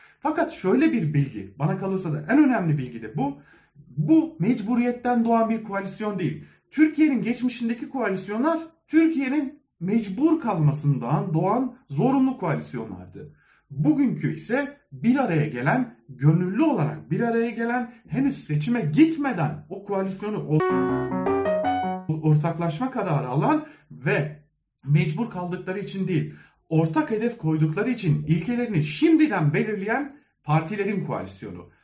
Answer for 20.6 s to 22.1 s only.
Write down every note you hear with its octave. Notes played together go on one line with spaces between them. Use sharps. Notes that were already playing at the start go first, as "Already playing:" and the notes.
Already playing: F#4
C3 F#3
C2
C3 F#3
F#2 G4
F#3 D#5
F#2 F#5
F#3